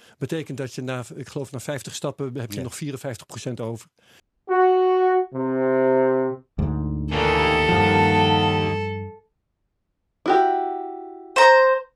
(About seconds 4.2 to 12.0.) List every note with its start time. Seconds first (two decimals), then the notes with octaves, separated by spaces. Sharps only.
4.49 F#4
5.35 C3
6.59 D2 G#2
7.12 D#2 A#2 D#3 E3 A4
7.68 G2 F3 F5 F#5 A5
10.26 E4 F#4 G4
11.36 C5 A#5